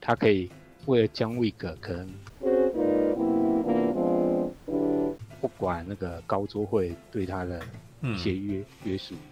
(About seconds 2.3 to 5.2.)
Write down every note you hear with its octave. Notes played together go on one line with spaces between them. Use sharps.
C4 C#4 F#4 G#4 C5
G#2 A#3 D#4 F4 B4 D5
F#2 C3 A#3 B3 E4
C3 E3 A#3 B3 D4 F4
F3 G#3 B3 C4 D4 F4
D3 F#3 D4 E4 G4 B4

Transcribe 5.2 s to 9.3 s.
不管那个高桌会对他的一些约、嗯、约束，